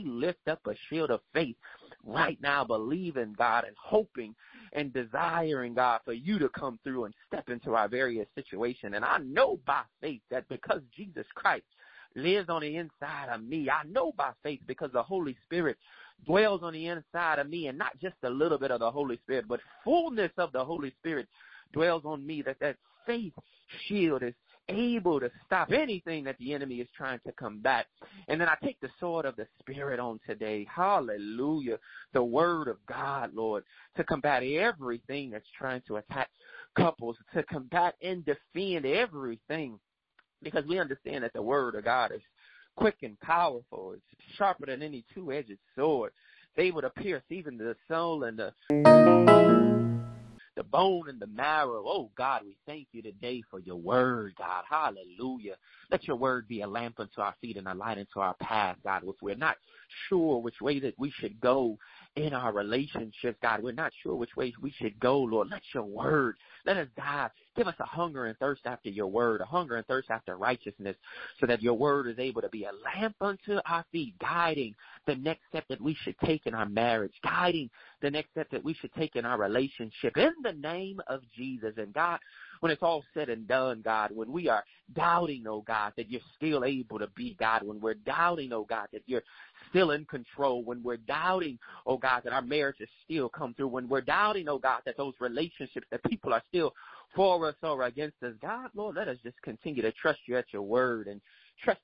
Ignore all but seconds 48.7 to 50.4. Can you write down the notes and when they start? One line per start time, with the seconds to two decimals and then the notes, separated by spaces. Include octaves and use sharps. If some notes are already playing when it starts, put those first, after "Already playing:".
Already playing: D3
48.85 A#2 D#4 D#5
49.06 F3
49.27 G#3 E4 E5
49.49 A#2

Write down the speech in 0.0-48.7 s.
lift up a shield of faith right now, believing God and hoping and desiring God for you to come through and step into our various situation. And I know by faith that because Jesus Christ lives on the inside of me. I know by faith because the Holy Spirit dwells on the inside of me and not just a little bit of the Holy Spirit, but fullness of the Holy Spirit dwells on me that that faith shield is able to stop anything that the enemy is trying to combat. And then I take the sword of the Spirit on today. Hallelujah. The word of God, Lord, to combat everything that's trying to attack couples, to combat and defend everything. Because we understand that the word of God is quick and powerful. It's sharper than any two-edged sword able to pierce even the soul and the,